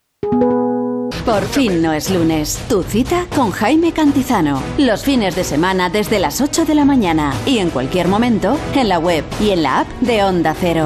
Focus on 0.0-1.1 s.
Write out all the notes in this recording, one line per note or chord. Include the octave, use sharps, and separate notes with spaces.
G#4
B3
B4
G#4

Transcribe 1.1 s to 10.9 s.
Por fin no es lunes. Tu cita con Jaime Cantizano. Los fines de semana desde las 8 de la mañana y en cualquier momento en la web y en la app de Onda Cero.